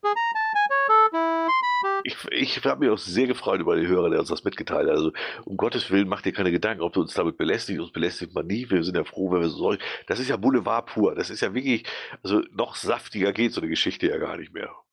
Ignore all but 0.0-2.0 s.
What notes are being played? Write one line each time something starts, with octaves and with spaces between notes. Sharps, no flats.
G#4
A#5
A5
G#5
C#5
A4
E4
C6
B5
G4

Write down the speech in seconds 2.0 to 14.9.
Ich, ich habe mich auch sehr gefreut über die Hörer, der uns das mitgeteilt hat. Also um Gottes Willen, macht dir keine Gedanken, ob du uns damit belästigt. Uns belästigt man nie. Wir sind ja froh, wenn wir so Das ist ja Boulevard pur. Das ist ja wirklich, also noch saftiger geht so eine Geschichte ja gar nicht mehr.